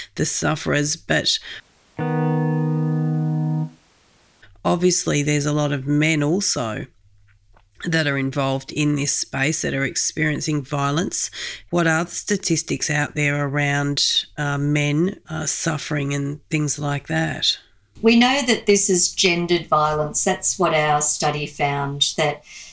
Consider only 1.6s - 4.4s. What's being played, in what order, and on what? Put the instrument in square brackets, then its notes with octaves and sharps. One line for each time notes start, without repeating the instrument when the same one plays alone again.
[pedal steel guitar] D#3 B3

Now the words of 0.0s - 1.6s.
the sufferers, but